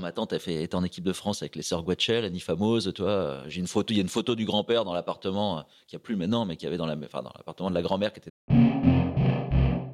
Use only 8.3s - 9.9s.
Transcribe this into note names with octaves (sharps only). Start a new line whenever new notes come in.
C3 D#3 A#3 C#4
F2 C3 F3 C4
C3 D#3 F#3
C2 C3 F3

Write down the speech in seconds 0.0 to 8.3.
Ma tante fait, était en équipe de France avec les sœurs Guetchel, Annie Fameuse, tu vois. J'ai une photo, il y a une photo du grand-père dans l'appartement, euh, qui a plus maintenant, mais qui avait dans la, enfin, dans l'appartement de la grand-mère qui était